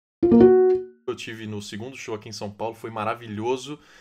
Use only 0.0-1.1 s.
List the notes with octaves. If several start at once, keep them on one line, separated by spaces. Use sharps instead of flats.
F4
A#3
F#4